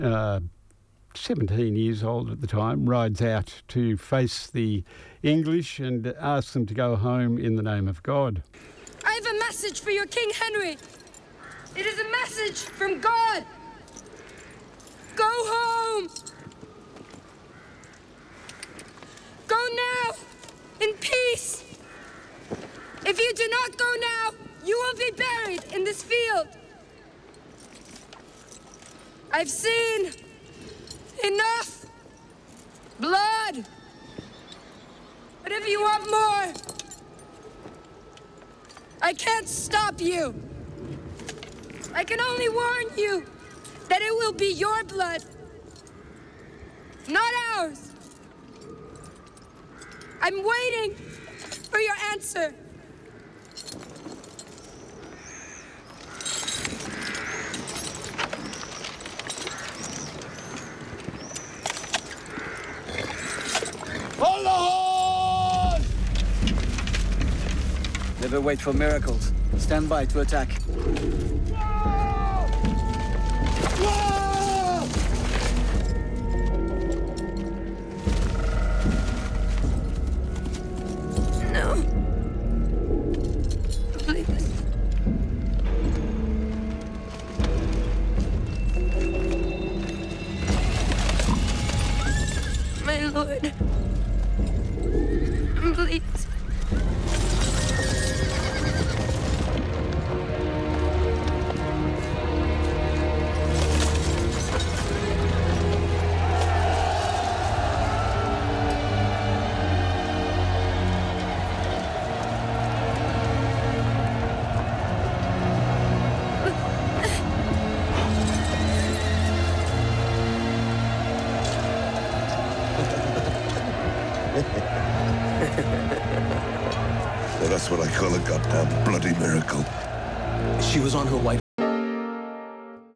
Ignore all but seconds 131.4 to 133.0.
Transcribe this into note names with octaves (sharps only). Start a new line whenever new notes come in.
A#3 C#4 G4 A4 A#4 D#5